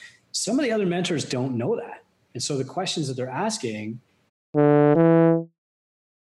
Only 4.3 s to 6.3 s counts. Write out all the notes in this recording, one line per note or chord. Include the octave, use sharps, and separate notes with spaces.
D3
E3